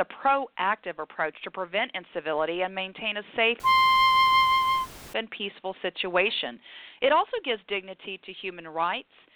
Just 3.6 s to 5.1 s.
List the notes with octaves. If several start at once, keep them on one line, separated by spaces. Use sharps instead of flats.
C6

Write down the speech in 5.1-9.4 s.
and peaceful situation. It also gives dignity to human rights,